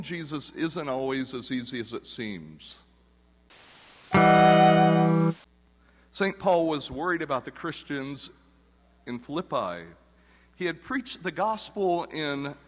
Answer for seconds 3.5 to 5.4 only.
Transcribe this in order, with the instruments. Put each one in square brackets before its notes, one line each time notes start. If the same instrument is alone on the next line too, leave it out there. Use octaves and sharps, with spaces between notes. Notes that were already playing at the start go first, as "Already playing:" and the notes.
[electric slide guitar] E3 G3 [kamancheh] D#5 F#5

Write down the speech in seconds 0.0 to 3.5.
Jesus isn't always as easy as it seems.